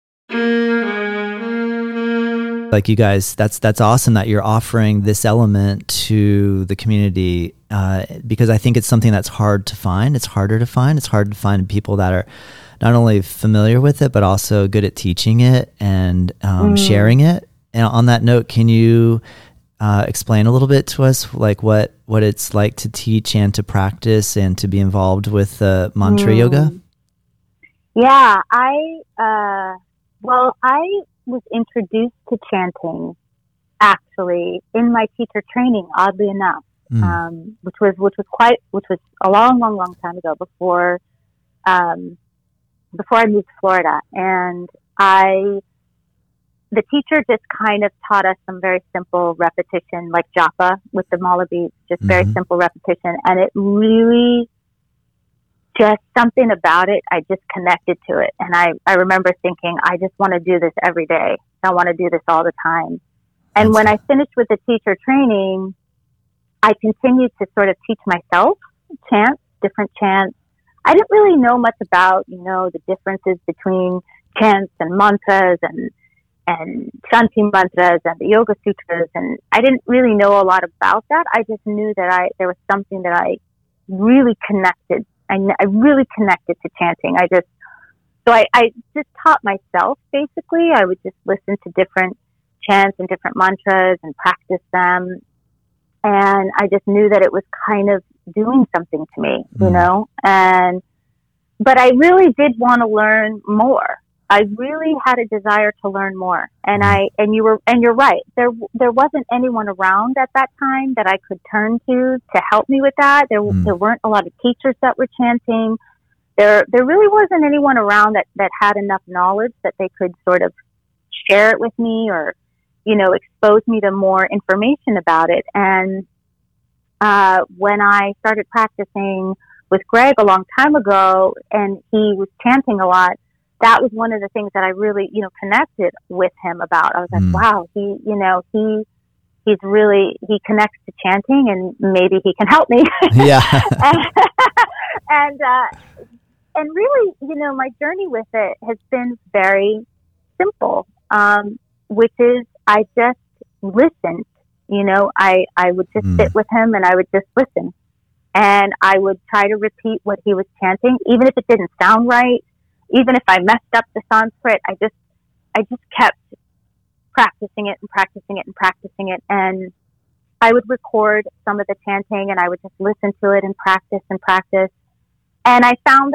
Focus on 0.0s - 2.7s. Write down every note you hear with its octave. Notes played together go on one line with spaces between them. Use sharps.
A#3
G#3
A#3
A#3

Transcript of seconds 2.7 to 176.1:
like you guys that's that's awesome that you're offering this element to the community uh, because I think it's something that's hard to find it's harder to find it's hard to find people that are not only familiar with it but also good at teaching it and um, sharing it and on that note, can you uh, explain a little bit to us, like what what it's like to teach and to practice and to be involved with uh, mantra Mm. yoga? Yeah, I uh, well, I was introduced to chanting actually in my teacher training. Oddly enough, Mm. um, which was which was quite which was a long, long, long time ago before um, before I moved to Florida, and I the teacher just kind of taught us some very simple repetition, like japa with the mala beads, just very Mhm. simple repetition, and it really just something about it, I just connected to it. And I, I remember thinking, I just want to do this every day. I want to do this all the time. And That's- when I finished with the teacher training, I continued to sort of teach myself chants, different chants. I didn't really know much about, you know, the differences between chants and mantras and and Shanti mantras and the Yoga Sutras, and I didn't really know a lot about that. I just knew that I there was something that I really connected. I, I really connected to chanting. I just so I, I just taught myself basically. I would just listen to different chants and different mantras and practice them, and I just knew that it was kind of doing something to me, you mm. know, and but I really did want to learn more. I really had a desire to learn more. And I, and you were, and you're right. There, there wasn't anyone around at that time that I could turn to to help me with that. There, mm. there weren't a lot of teachers that were chanting. There, there really wasn't anyone around that, that had enough knowledge that they could sort of share it with me or, you know, expose me to more information about it. And, uh, when I started practicing with Greg a long time ago and he was chanting a lot, that was one of the things that I really, you know, connected with him about. I was like, mm. wow, he, you know, he, he's really, he connects to chanting and maybe he can help me. Yeah. and, and, uh, and really, you know, my journey with it has been very simple, um, which is I just listened. You know, I, I would just mm. sit with him and I would just listen. And I would try to repeat what he was chanting, even if it didn't sound right even if I messed up the Sanskrit, I just, I just kept practicing it and practicing it and practicing it. And I would record some of the chanting and I would just listen to it and practice and practice. And I found